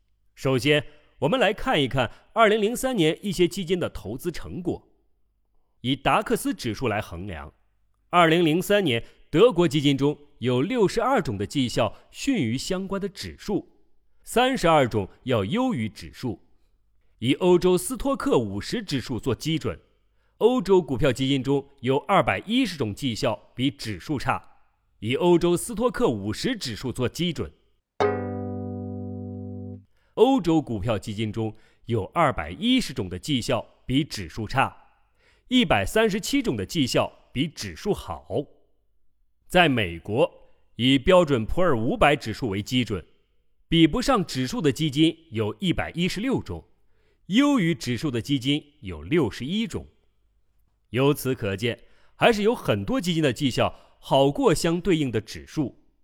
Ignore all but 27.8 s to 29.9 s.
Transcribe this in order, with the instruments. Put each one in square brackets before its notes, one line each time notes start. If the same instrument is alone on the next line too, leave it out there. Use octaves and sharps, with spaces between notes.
[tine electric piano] G2 G3 B3 [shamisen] G#4 C5 F#5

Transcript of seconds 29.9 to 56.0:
欧洲股票基金中有二百一十种的绩效比指数差，一百三十七种的绩效比指数好。在美国，以标准普尔五百指数为基准，比不上指数的基金有一百一十六种。优于指数的基金有六十一种，由此可见，还是有很多基金的绩效好过相对应的指数，